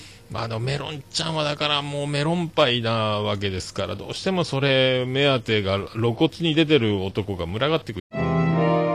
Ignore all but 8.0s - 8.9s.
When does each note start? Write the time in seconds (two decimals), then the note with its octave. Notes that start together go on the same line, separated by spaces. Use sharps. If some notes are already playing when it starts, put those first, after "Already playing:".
8.12 E2 C3 E3 F3 G#3 E5
8.53 D#4 F4 A#4 D5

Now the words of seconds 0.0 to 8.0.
まあ、のメロンちゃんはだからもうメロンパイなわけですから、どうしてもそれ目当てが露骨に出てる男が群がっていく。